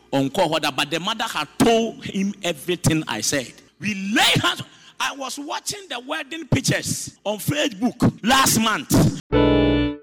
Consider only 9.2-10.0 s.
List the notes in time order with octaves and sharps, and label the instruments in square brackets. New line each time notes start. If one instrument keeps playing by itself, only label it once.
[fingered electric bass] B1 [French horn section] A2 D#3 G#3 [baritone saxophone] D4 [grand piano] A4 B4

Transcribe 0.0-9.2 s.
on Kohoda, but the mother had told him everything I said. We lay hands. I was watching the wedding pictures on Facebook last month.